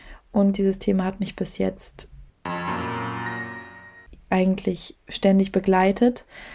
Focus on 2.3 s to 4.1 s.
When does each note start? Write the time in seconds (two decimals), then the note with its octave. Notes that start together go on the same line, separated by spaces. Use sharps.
2.45 F2
2.67 F#2 A#2
3.26 A#6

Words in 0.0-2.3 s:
und dieses Thema hat mich bis jetzt